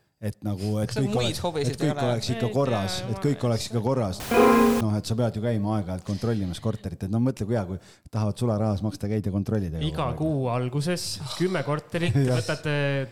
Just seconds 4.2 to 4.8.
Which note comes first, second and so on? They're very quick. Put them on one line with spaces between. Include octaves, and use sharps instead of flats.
A#3 B4 G#4 C4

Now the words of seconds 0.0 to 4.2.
et nagu, et kõik oleks, et kõik oleks ikka korras, et kõik oleks ikka korras,